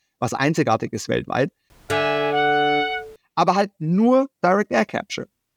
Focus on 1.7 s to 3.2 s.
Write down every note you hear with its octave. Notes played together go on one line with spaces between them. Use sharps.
D3 E5 G#5
F#5